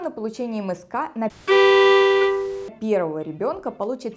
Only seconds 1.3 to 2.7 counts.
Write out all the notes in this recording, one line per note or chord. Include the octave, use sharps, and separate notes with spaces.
G4 B4